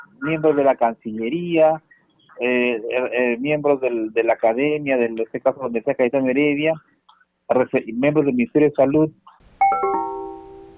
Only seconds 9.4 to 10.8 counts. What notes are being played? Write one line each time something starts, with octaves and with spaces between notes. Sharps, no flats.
G5
B4
G4
E4